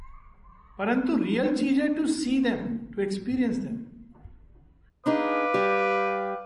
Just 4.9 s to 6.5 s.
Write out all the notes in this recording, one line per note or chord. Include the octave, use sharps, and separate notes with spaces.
D4 D#4 G#4 B4 F5 D6
G3 G4